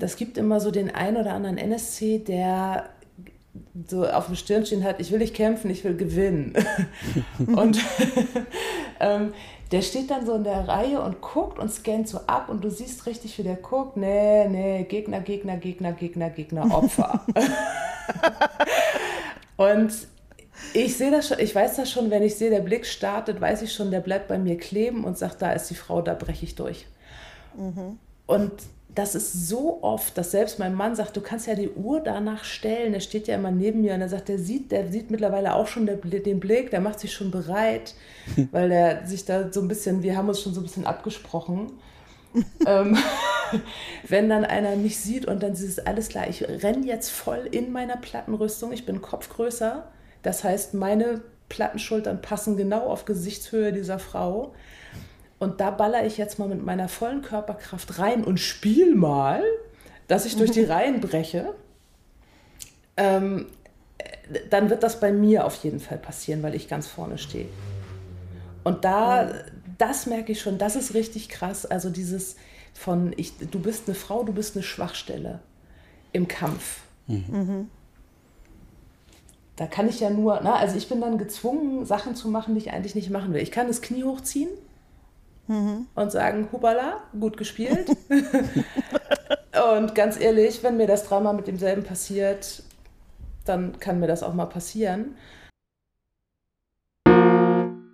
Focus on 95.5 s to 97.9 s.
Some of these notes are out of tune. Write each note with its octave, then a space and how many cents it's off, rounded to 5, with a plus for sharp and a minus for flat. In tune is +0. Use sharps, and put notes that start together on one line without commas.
F3 +0 A#3 +0 F#4 -40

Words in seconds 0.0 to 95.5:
Das gibt immer so den einen oder anderen NSC, der so auf dem Stirnchen hat, ich will nicht kämpfen, ich will gewinnen. und ähm, der steht dann so in der Reihe und guckt und scannt so ab und du siehst richtig, wie der guckt. Nee, nee, Gegner, Gegner, Gegner, Gegner, Gegner, Opfer. und ich sehe das schon, ich weiß das schon, wenn ich sehe, der Blick startet, weiß ich schon, der bleibt bei mir kleben und sagt, da ist die Frau, da breche ich durch. Mhm. Und das ist so oft, dass selbst mein Mann sagt, du kannst ja die Uhr danach stellen. Er steht ja immer neben mir und er sagt, der sieht, der sieht mittlerweile auch schon den Blick, der macht sich schon bereit, weil er sich da so ein bisschen, wir haben uns schon so ein bisschen abgesprochen. ähm, wenn dann einer mich sieht und dann ist es alles klar, ich renne jetzt voll in meiner Plattenrüstung, ich bin kopfgrößer, das heißt, meine Plattenschultern passen genau auf Gesichtshöhe dieser Frau. Und da baller ich jetzt mal mit meiner vollen Körperkraft rein und spiel mal, dass ich durch die Reihen breche. Ähm, dann wird das bei mir auf jeden Fall passieren, weil ich ganz vorne stehe. Und da, das merke ich schon, das ist richtig krass. Also dieses von, ich, du bist eine Frau, du bist eine Schwachstelle im Kampf. Mhm. Da kann ich ja nur, na, also ich bin dann gezwungen, Sachen zu machen, die ich eigentlich nicht machen will. Ich kann das Knie hochziehen mhm. und sagen, hubala, gut gespielt. und ganz ehrlich, wenn mir das dreimal mit demselben passiert, dann kann mir das auch mal passieren.